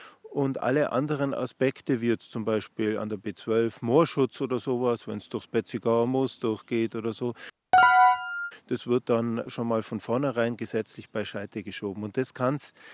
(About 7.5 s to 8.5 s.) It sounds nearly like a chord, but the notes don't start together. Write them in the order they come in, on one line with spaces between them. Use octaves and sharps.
F#5 F6 B5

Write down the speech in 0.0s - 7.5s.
und alle anderen Aspekte, wie jetzt zum Beispiel an der B12 Moorschutz oder sowas, wenn es durchs Betzigauer Moos durchgeht oder so,